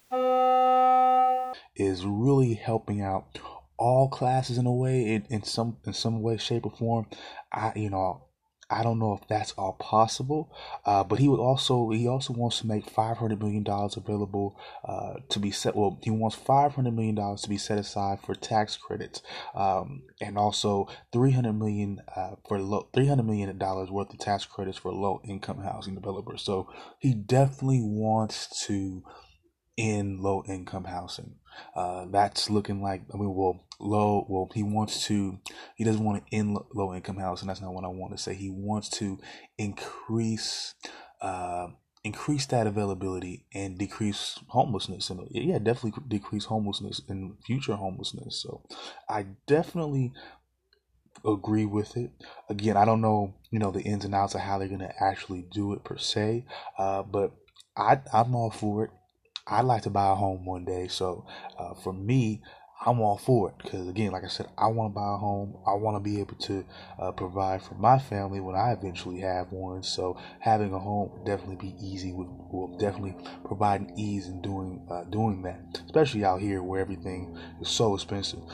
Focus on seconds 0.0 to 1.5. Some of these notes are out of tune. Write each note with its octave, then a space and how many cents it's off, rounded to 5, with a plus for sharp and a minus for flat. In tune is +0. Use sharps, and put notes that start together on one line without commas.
C4 -45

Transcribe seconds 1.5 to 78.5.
is really helping out all classes in a way in, in some in some way shape or form. I you know I don't know if that's all possible, uh, but he would also he also wants to make five hundred million dollars available uh, to be set. Well, he wants five hundred million dollars to be set aside for tax credits, um, and also three hundred million uh, for low three hundred million dollars worth of tax credits for low income housing developers. So he definitely wants to end low income housing. Uh, that's looking like I mean, well, low. Well, he wants to. He doesn't want to end low income housing. That's not what I want to say. He wants to increase. Uh, increase that availability and decrease homelessness and yeah definitely decrease homelessness and future homelessness so i definitely agree with it again i don't know you know the ins and outs of how they're going to actually do it per se uh, but i i'm all for it I'd like to buy a home one day. So uh, for me, I'm all for it because again, like I said, I want to buy a home. I want to be able to uh, provide for my family when I eventually have one. So having a home would definitely be easy. Will, will definitely provide an ease in doing uh, doing that, especially out here where everything is so expensive.